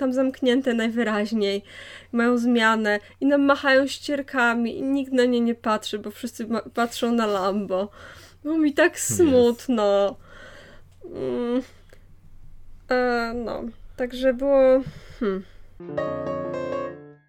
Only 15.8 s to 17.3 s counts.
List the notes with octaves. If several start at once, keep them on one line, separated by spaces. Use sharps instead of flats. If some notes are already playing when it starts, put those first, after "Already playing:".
Already playing: F3
D3
C#5 D#5
F2
F2 C#5
F3
C5
D3
C#5